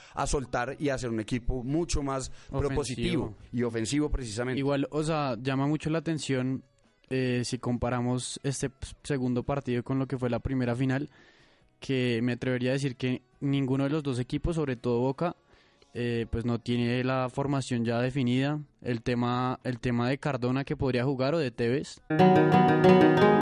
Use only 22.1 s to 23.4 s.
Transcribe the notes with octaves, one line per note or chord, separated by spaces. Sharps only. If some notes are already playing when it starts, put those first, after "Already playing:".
Already playing: D#3
F#3 B3
D#3
F#3 B3
D#3
F#3 B3
D#3
G#3 D#4